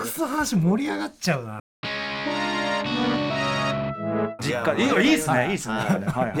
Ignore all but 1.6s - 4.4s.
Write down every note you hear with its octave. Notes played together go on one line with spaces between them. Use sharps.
G#3 C#4
D4 F4 A#5
C#2 A#3 B3 F#4
C#4 D#5 E5 A#5
A2 E3 G#3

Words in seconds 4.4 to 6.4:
実家。いいよいいっすねい。いっすねはいい。